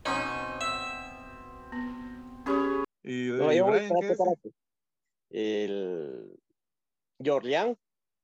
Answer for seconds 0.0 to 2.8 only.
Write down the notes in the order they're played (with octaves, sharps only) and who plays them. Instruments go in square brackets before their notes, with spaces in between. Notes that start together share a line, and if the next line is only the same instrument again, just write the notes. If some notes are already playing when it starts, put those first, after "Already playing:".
[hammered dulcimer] B2 C4 D6 [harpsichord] C#4 D#4
[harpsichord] E5
[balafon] B3
[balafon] C#4 G4 C#6 [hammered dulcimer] G#4 B4 C#5